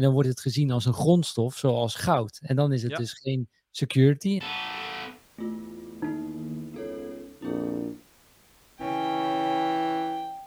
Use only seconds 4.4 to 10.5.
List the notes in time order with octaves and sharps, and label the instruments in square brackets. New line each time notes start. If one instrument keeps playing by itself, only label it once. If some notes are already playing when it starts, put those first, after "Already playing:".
[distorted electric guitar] B3 A4
[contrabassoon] E2 [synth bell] A3 F4
[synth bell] D#3 A#3 [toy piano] D#4
[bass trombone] C#2 [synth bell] B3 A4 C#5
[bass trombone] A#1 [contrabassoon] F2 [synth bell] E4 G#4
[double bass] C#3 C#4 [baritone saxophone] E3 [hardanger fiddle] G5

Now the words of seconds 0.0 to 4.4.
dan wordt het gezien als een grondstof, zoals goud. En dan is het dus geen security.